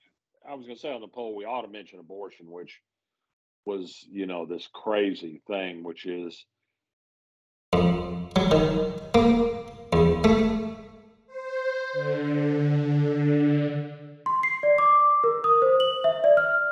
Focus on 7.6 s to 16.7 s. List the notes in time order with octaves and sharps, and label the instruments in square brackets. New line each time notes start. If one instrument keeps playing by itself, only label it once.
[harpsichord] F2
F#3
D#3
A#3
E2
A3
[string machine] C5
D3
[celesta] C6
C7
D5
D6
A#4
D#6
C5
F#7
E5
D5
F6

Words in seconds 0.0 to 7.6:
I was gonna say on the poll we ought to mention abortion, which was, you know, this crazy thing, which is